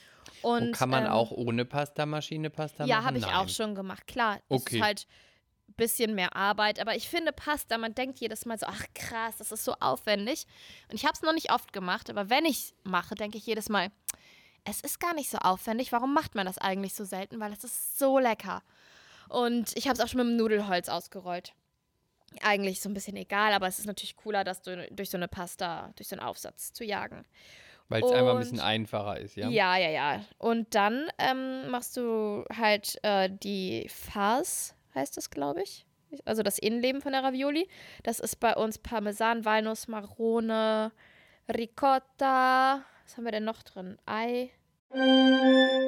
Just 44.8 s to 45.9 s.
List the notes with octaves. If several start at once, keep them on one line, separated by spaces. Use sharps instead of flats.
C4 G5 G6
C4 A6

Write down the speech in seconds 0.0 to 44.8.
Und, Und kann man ähm, auch ohne Pastamaschine Pasta Ja, machen? habe ich Nein. auch schon gemacht. Klar, Okay. ist halt bisschen mehr Arbeit, aber ich finde Pasta, man denkt jedes Mal so, ach krass, das ist so aufwendig. Und ich habe es noch nicht oft gemacht, aber wenn ich es mache, denke ich jedes Mal, es ist gar nicht so aufwendig. Warum macht man das eigentlich so selten? Weil es ist so lecker. Und ich habe es auch schon mit dem Nudelholz ausgerollt. Eigentlich so ein bisschen egal, aber es ist natürlich cooler, das du- durch so eine Pasta, durch so einen Aufsatz zu jagen. Weil es einfach ein bisschen einfacher ist, ja? Ja, ja, ja. Und dann ähm, machst du halt äh, die Farce, heißt das, glaube ich. Also das Innenleben von der Ravioli. Das ist bei uns Parmesan, Walnuss, Marone, Ricotta. Was haben wir denn noch drin? Ei,